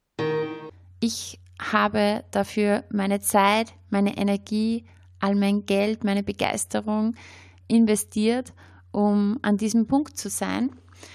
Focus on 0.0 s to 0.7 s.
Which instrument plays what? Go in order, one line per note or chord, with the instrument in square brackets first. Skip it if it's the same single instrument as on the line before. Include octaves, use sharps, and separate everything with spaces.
[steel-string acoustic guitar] D#3